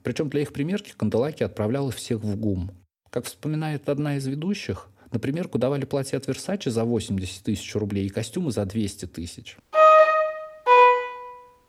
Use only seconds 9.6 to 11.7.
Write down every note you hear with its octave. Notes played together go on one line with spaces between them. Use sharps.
D#5
B4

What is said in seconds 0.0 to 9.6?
Причем для их примерки Канделаки отправлял их всех в ГУМ. Как вспоминает одна из ведущих, на примерку давали платье от Версачи за 80 тысяч рублей и костюмы за 200 тысяч.